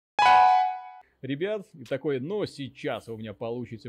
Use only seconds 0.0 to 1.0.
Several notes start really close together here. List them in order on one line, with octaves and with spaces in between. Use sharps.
G#5 B5 F#5